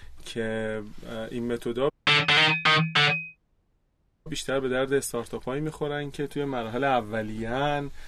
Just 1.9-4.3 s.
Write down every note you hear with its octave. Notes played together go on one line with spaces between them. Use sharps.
D3
D3
D#3
D#3
D3